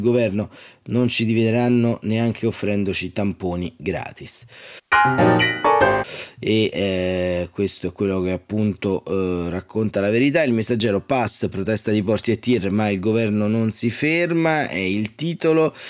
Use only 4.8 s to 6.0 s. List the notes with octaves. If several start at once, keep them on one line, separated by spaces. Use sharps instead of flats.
G#5 C6 F6 F#6 A#6 D7
C3
A#2 F3 F#3 D#4 G4
A#6 B6 D7 F#7
A4 A#4 D5 G#5 C#6
G#1 G4 C5 G6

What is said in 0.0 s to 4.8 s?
governo. Non ci divideranno neanche offrendoci tamponi gratis.